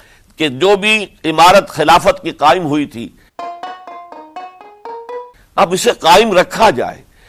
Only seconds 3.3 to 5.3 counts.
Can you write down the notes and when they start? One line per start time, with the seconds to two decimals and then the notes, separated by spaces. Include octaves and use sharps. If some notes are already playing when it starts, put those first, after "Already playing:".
3.39 F4
3.63 F#4
3.87 F4
4.12 D#4
4.36 F#4
4.61 G#4
4.85 A#4
5.09 B4